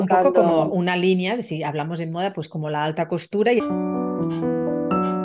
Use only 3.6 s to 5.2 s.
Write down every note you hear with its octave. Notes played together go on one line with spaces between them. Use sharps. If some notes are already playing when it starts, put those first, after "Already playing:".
Already playing: D4 D6
F#3
B3
E3
B3
D4
F#3 E6